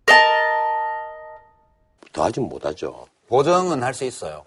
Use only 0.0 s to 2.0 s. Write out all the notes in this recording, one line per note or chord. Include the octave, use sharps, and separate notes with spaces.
A#4 D#5 A5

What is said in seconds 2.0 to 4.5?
더 하지 못하죠. 보정은 할 수 있어요.